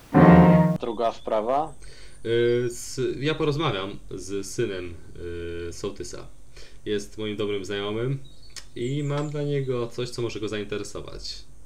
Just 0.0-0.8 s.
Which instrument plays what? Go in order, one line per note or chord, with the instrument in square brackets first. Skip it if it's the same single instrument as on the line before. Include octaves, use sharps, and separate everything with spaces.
[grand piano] E1 D#2 D3 G3 C4 [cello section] D#3 F3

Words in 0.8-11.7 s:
druga sprawa? Y, Z, ja porozmawiam z synem y, Sołtysa. Jest moim dobrym znajomym i mam dla niego coś, co może go zainteresować.